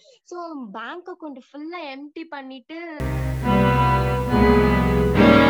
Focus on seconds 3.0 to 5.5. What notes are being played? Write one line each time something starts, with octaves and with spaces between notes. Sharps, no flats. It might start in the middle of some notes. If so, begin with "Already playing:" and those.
Already playing: C2 C3 D#3
C2 A#2 G3 B3
C2 A#2 F3 G#3 B3
G#2 D#3 G3 A#3 C#4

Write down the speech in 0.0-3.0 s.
சோ பேங்க் அக்கௌண்ட் ஃபுல்லா எம்டி பண்ணிட்டு